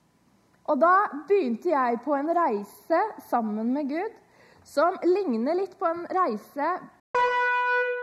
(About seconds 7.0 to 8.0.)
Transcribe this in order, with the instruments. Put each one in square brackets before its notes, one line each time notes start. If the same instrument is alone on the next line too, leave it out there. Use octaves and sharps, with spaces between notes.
[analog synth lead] B4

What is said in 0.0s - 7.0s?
Og da begynte jeg på en reise sammen med Gud som ligner litt på en reise